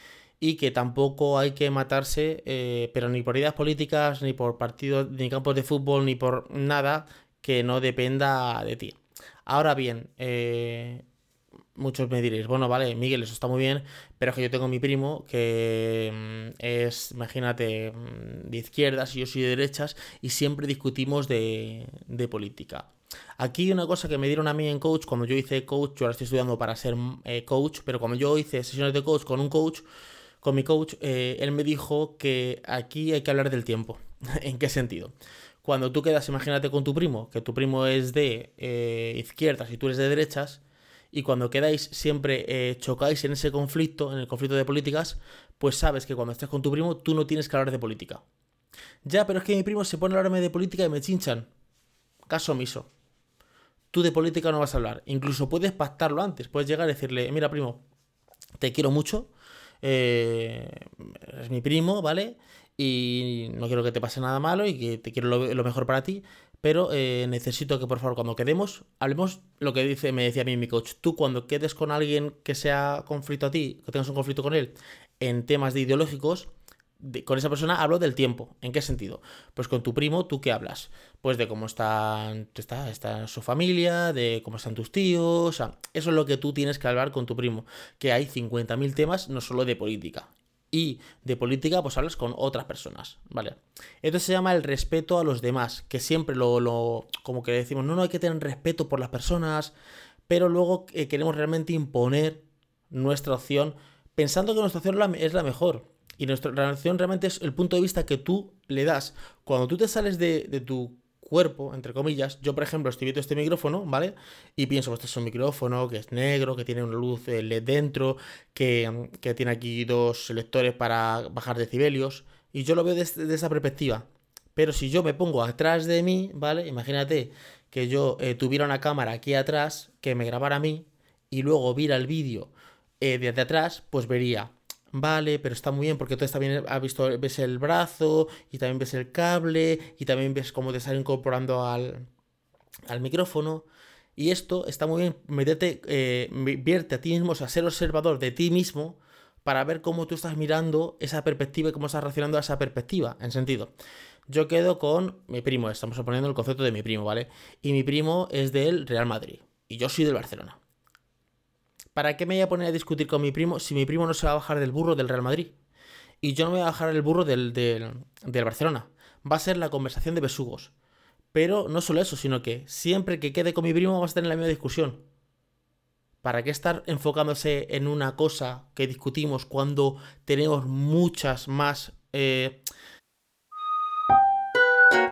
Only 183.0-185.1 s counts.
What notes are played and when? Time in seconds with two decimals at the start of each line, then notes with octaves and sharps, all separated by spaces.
183.54 D#6
184.10 G5
184.55 B4 F#6
184.91 A#3 F#4 C#5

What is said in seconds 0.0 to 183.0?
Y que tampoco hay que matarse, eh, pero ni por ideas políticas, ni por partidos, ni campos de fútbol, ni por nada que no dependa de ti. Ahora bien, eh, muchos me diréis, bueno, vale, Miguel, eso está muy bien, pero es que yo tengo mi primo que mm, es, imagínate, mm, de izquierdas y yo soy de derechas y siempre discutimos de, política. Aquí una cosa que me dieron a mí en coach, cuando yo hice coach, yo ahora estoy estudiando para ser eh, coach, pero cuando yo hice sesiones de coach con un coach, con mi coach, eh, él me dijo que aquí hay que hablar del tiempo. ¿En qué sentido? Cuando tú quedas, imagínate con tu primo, que tu primo es de eh, izquierdas y tú eres de derechas, y cuando quedáis siempre eh, chocáis en ese conflicto, en el conflicto de políticas, pues sabes que cuando estés con tu primo tú no tienes que hablar de política. Ya, pero es que mi primo se pone a hablarme de política y me chinchan. Caso omiso. Tú de política no vas a hablar. Incluso puedes pactarlo antes. Puedes llegar y decirle, mira primo, te quiero mucho, eh, es mi primo, ¿vale? Y no quiero que te pase nada malo y que te quiero lo, mejor para ti, pero eh, necesito que por favor cuando quedemos, hablemos lo que dice, me decía a mí mi coach, tú cuando quedes con alguien que sea conflicto a ti, que tengas un conflicto con él, en temas de ideológicos, con esa persona hablo del tiempo. ¿En qué sentido? Pues con tu primo, ¿tú qué hablas? Pues de cómo está, está, está su familia, de cómo están tus tíos. eso es lo que tú tienes que hablar con tu primo. Que hay 50.000 temas, no solo de política. Y de política, pues hablas con otras personas, ¿vale? Esto se llama el respeto a los demás, que siempre lo, lo como que decimos, no, no hay que tener respeto por las personas, pero luego eh, queremos realmente imponer nuestra opción pensando que nuestra opción es la mejor. Y nuestra relación realmente es el punto de vista que tú le das. Cuando tú te sales de, tu cuerpo, entre comillas, yo por ejemplo estoy viendo este micrófono, ¿vale? Y pienso, que este es un micrófono que es negro, que tiene una luz eh, LED dentro, que, tiene aquí dos selectores para bajar decibelios. Y yo lo veo desde, esa perspectiva. Pero si yo me pongo atrás de mí, ¿vale? Imagínate que yo eh, tuviera una cámara aquí atrás que me grabara a mí y luego viera el vídeo eh, desde atrás, pues vería Vale, pero está muy bien porque tú también has visto, ves el brazo y también ves el cable y también ves cómo te está incorporando al, al micrófono. Y esto está muy bien, meterte, eh, vierte a ti mismo, o sea, ser observador de ti mismo para ver cómo tú estás mirando esa perspectiva y cómo estás reaccionando a esa perspectiva, en sentido. Yo quedo con mi primo, estamos poniendo el concepto de mi primo, ¿vale? Y mi primo es del Real Madrid y yo soy del Barcelona. ¿Para qué me voy a poner a discutir con mi primo si mi primo no se va a bajar del burro del Real Madrid? Y yo no me voy a bajar el burro del, del, del Barcelona. Va a ser la conversación de besugos. Pero no solo eso, sino que siempre que quede con mi primo vamos a tener la misma discusión. ¿Para qué estar enfocándose en una cosa que discutimos cuando tenemos muchas más eh,